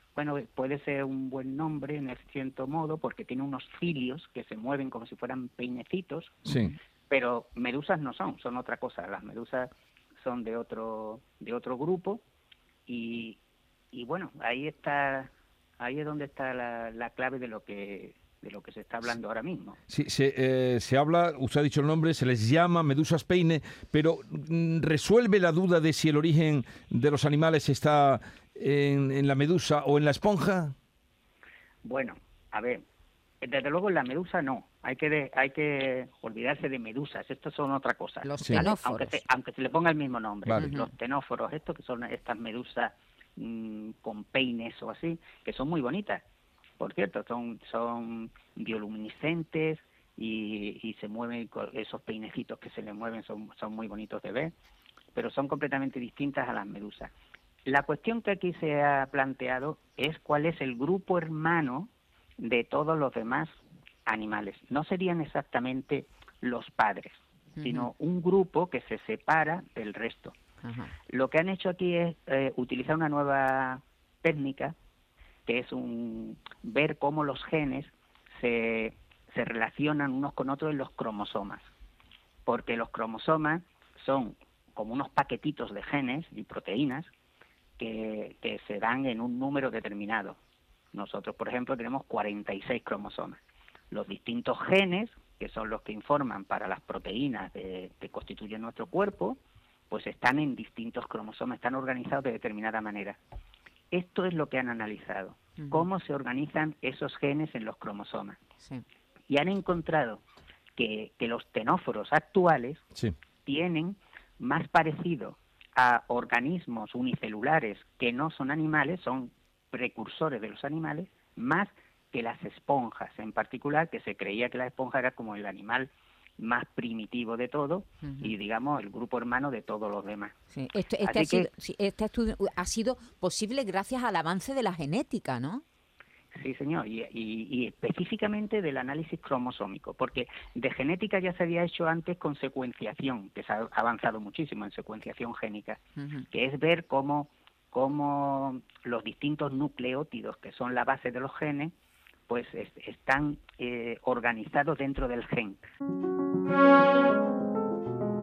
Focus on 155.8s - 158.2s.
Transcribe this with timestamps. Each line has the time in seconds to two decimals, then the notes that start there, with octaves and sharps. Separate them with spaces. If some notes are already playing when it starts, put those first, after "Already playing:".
Already playing: C#4
155.88 F#3
156.03 F#4
156.19 C#4
156.34 F#3
156.49 F#3 C#4
156.64 B3
156.79 F#3
156.94 B3
157.10 G#3
157.25 C4
157.40 G#3
157.55 A4
157.70 F4
157.86 B2
158.01 G#3